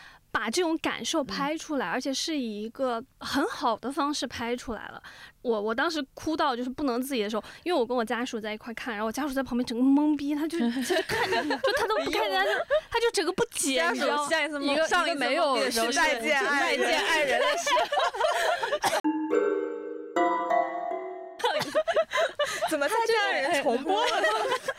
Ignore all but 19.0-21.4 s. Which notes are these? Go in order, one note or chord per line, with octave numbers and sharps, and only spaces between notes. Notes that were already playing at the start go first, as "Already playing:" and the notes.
D#4
G4 G#4 A#4 B4 C#5 E6
E4 F4 C5 F5 D6 E6
E5 F5 G5 C#6
F#4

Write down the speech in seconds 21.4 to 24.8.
怎么再见人重播了呢？